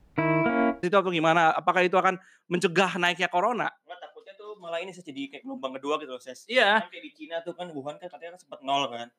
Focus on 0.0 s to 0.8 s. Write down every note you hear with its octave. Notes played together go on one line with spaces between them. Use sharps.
D#3 E4
A#3 C#4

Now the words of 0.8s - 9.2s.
situ atau gimana? Apakah itu akan mencegah naiknya corona? Nggak, malah ini Ses, jadi kayak gelombang kedua gitu loh, Ses. Iya. Kan kayak di Cina tuh kan Wuhan kan katanya kan sempat nol kan.